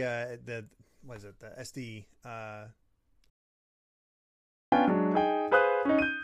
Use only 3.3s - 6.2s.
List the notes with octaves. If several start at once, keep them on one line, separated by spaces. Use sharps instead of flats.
B3 C#4 D4 F4 G5 G#5
F#3 G#3 D4
D#4 G#4 G5
G#4 B4 C5 F5 D#6 F#6
C#4 D#4
G6 D#7